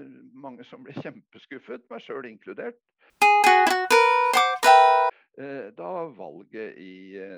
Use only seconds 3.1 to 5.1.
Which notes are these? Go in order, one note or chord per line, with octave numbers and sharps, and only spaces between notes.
G#4
F#4 G#4
E4 F#4
A#4 B4
C5 F#5 D6
A#4 B4 E5 G5